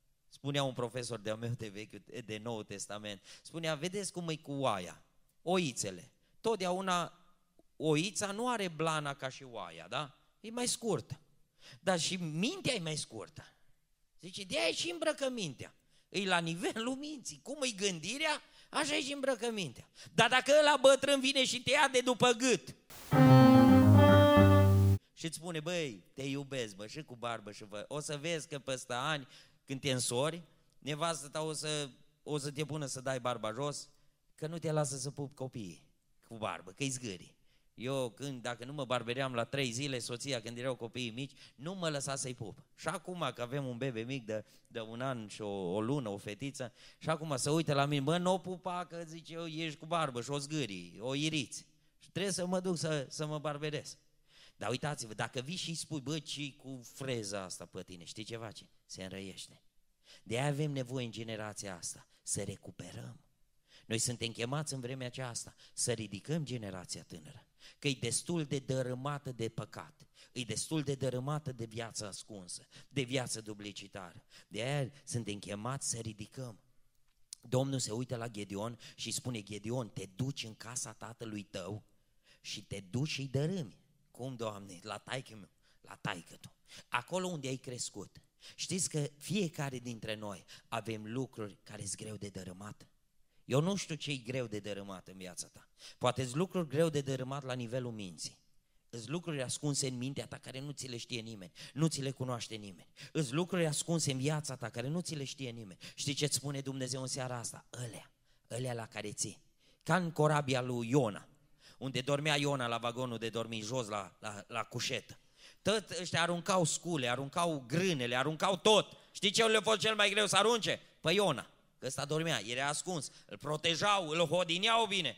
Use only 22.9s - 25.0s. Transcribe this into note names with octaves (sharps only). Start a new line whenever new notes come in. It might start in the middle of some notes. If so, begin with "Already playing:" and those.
D3 C4
C3
A#2
A#2
G2
G#2
G2 D4
G2
G2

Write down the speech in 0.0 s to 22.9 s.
Spunea un profesor de-a meu de vechi, de Nou Testament, spunea, vedeți cum e cu oaia, oițele. Totdeauna oița nu are blana ca și oaia, da? E mai scurtă. Dar și mintea e mai scurtă. Zice, de aia e și îmbrăcămintea. E la nivelul minții. Cum e gândirea, așa e și îmbrăcămintea. Dar dacă ăla bătrân vine și te ia de după gât